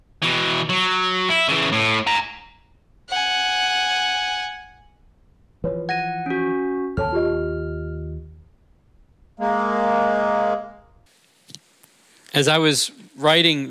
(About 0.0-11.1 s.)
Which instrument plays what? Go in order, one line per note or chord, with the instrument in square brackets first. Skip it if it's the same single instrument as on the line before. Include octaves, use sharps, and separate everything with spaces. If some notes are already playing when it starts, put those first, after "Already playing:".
[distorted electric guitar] B2 E3
F#3
E4
C#3 E3
A2
G#5 A#5
[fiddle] F#5 G#5
[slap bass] E3 F3 [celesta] B4 C#5
[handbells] F#5 [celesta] G#6 A#6 D#7
[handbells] C#4 F#4
[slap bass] D#2 [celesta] A4 C#5 A5 [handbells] F6
[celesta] F4 G4 D#5
[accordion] G#3 A#3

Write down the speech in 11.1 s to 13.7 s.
As I was writing